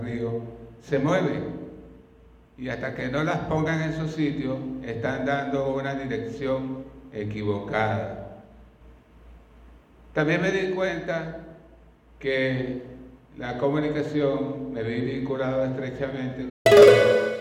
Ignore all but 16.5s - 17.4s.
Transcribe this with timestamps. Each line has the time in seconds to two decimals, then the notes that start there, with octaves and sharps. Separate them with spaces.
16.66 E5
16.71 G#4
16.77 D5
16.82 C#5
16.88 B4